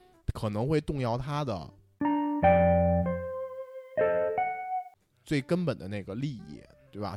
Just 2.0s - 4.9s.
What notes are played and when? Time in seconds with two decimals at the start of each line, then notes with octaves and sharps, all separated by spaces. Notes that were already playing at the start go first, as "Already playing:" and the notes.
2.01 D4 A#5
2.42 F2 D5 G5
3.06 C5
3.97 A4 C5 D#5
4.38 F#5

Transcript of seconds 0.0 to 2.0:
可能会动摇他的